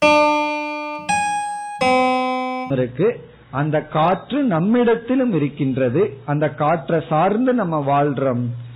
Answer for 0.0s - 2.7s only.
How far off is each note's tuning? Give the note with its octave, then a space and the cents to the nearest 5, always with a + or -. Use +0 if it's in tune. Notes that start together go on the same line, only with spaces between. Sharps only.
D4 +30
G#5 -10
C4 -40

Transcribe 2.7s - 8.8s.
இருக்கு. அந்த காற்று நம்மிடத்திலும் இருக்கின்றது. அந்த காற்றை சார்ந்து நம்ம வாழ்றோம்.